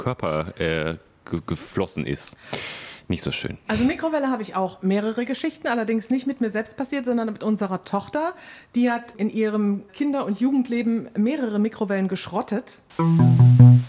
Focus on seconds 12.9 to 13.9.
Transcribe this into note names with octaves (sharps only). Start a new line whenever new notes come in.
E3
B2
B2
B2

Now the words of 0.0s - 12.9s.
Körper äh, ge geflossen ist. Nicht so schön. Also Mikrowelle habe ich auch mehrere Geschichten, allerdings nicht mit mir selbst passiert, sondern mit unserer Tochter. Die hat in ihrem Kinder- und Jugendleben mehrere Mikrowellen geschrottet.